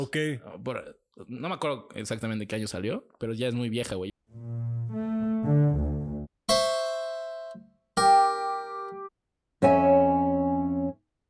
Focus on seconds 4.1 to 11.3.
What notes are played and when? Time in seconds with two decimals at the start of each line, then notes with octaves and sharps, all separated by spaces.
4.31 A#2
4.91 A3
5.45 D3
5.76 D2
6.49 C5 E5 C#6
7.97 G4 A#4
9.62 F2 C#4 C#5 E5 G#5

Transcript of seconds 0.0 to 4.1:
Ok. Por- no me acuerdo exactamente qué año salió, pero ya es muy vieja, güey.